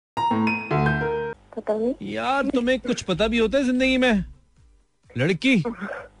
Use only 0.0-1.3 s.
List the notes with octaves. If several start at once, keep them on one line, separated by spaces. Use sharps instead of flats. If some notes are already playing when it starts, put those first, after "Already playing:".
A#5
A2
D#7
D2
G6
A#4